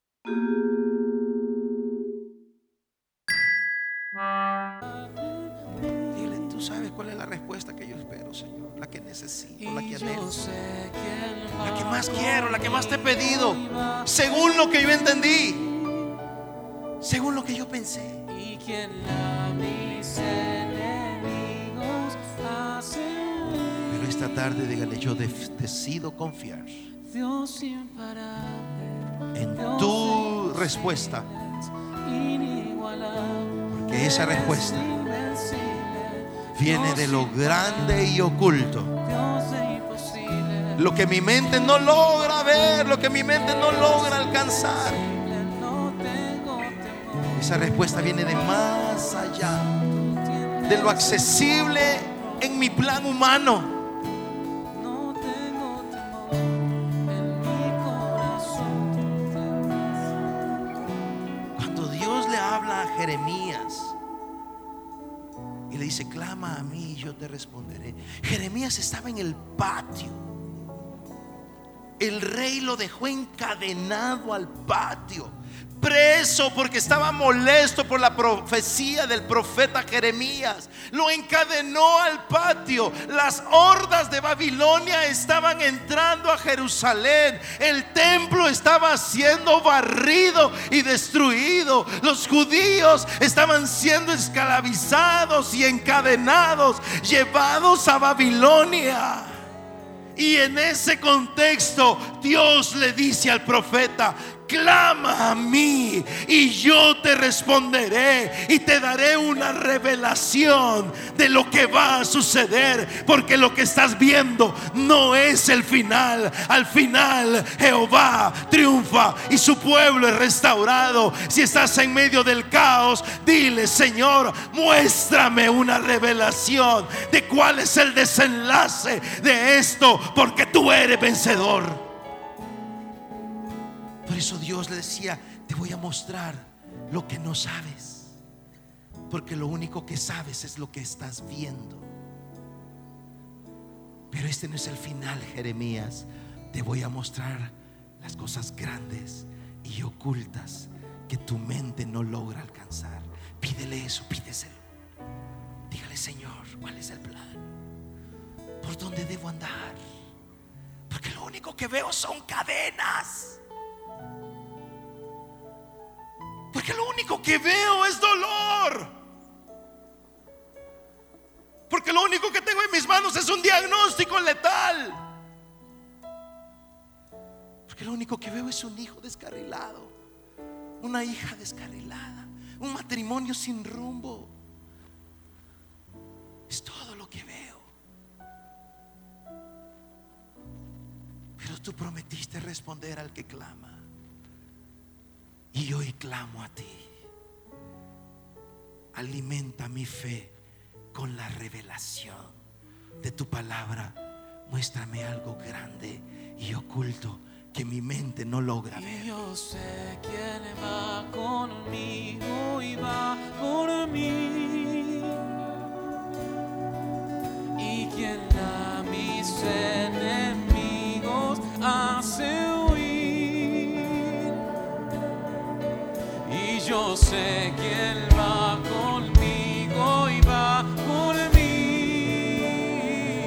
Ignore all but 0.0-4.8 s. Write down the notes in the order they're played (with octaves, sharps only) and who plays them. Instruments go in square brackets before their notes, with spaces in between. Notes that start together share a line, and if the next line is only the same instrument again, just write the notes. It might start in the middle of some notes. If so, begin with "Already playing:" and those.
[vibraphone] A#3 B3 F4 G4 G#4
[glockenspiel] G#6 B6
[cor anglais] G3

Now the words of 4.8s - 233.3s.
cuál es la respuesta que yo espero, Señor. La que necesito, la que anhelo. La que más quiero, la que más te he pedido. Según lo que yo entendí. Según lo que yo pensé. Y quien Pero esta tarde dígale, yo decido confiar en tu respuesta. Porque esa respuesta viene de lo grande y oculto. Lo que mi mente no logra ver, lo que mi mente no logra alcanzar. Esa respuesta viene de más allá, de lo accesible en mi plan humano. Clama a mí y yo te responderé. Jeremías estaba en el patio. El rey lo dejó encadenado al patio, preso porque estaba molesto por la profecía del profeta Jeremías. Lo encadenó al patio. Las hordas de Babilonia estaban entrando a Jerusalén. El templo estaba siendo barrido y destruido. Los judíos estaban siendo esclavizados y encadenados, llevados a Babilonia. Y en ese contexto Dios le dice al profeta, clama a mí y yo te responderé y te daré una revelación de lo que va a suceder, porque lo que estás viendo no es el final. Al final Jehová triunfa y su pueblo es restaurado. Si estás en medio del caos, dile, Señor, muéstrame una revelación de cuál es el desenlace de esto, porque tú eres vencedor. Por eso Dios le decía, te voy a mostrar lo que no sabes. Porque lo único que sabes es lo que estás viendo. Pero este no es el final, Jeremías. Te voy a mostrar las cosas grandes y ocultas que tu mente no logra alcanzar. Pídele eso, pídeselo. Dígale, Señor, ¿cuál es el plan? ¿Por dónde debo andar? Porque lo único que veo son cadenas. Porque lo único que veo es dolor. Porque lo único que tengo en mis manos es un diagnóstico letal. Porque lo único que veo es un hijo descarrilado. Una hija descarrilada. Un matrimonio sin rumbo. Es todo lo que veo. Pero tú prometiste responder al que clama. Y hoy clamo a ti. Alimenta mi fe con la revelación de tu palabra. Muéstrame algo grande y oculto que mi mente no logra Y ver. yo sé quién va conmigo y va por mí. Y quien a mis enemigos sé que va conmigo y va por mí.